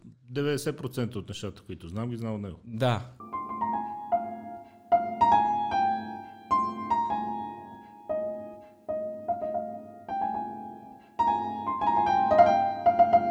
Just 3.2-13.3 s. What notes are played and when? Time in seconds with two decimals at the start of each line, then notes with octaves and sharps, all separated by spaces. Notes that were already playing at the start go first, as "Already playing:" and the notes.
Already playing: D6
3.33 C6
3.49 C6
3.61 A#5
3.73 G#5
4.12 F5
4.92 F5
5.21 A#5
5.32 G#5
5.71 G5
6.51 C6
6.90 A#5
7.10 G#5
8.09 D#5
8.89 D#5
9.28 F5
9.42 D#5
9.54 F5
10.09 G5
10.21 G#5
10.34 G#5
11.19 A#5
11.27 G#5
11.67 C6
11.81 G#5
11.87 A#5
11.97 G#5
12.06 G5
12.31 D#5
12.38 F5
12.46 G5
12.86 F5
12.99 F5
13.13 F5